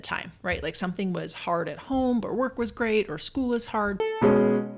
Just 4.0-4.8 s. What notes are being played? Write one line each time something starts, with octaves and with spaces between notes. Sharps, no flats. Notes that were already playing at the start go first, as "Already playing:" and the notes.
Already playing: A4
B2 G#3 C#4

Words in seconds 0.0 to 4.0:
a time, right? Like something was hard at home, but work was great, or school is hard,